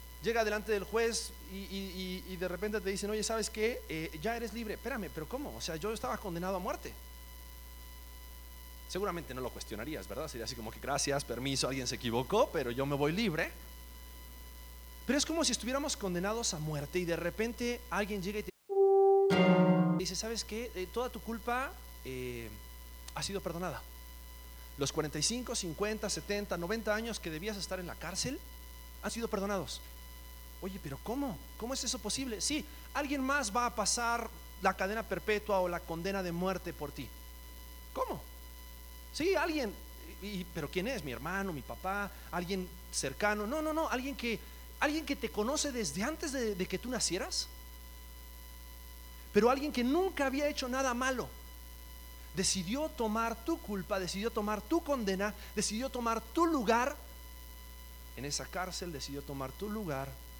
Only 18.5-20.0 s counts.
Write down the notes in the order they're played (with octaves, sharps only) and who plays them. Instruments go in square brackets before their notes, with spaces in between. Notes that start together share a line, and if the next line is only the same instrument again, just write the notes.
[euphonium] G4
[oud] D#3 F3 F5 [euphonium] F#3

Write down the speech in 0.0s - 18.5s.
llega delante del juez y, de repente te dicen, oye, ¿sabes qué? Eh, ya eres libre. Espérame, pero ¿cómo? O sea, yo estaba condenado a muerte. Seguramente no lo cuestionarías, ¿verdad? Sería así como que gracias, permiso, alguien se equivocó, pero yo me voy libre. Pero es como si estuviéramos condenados a muerte y de repente alguien llega y te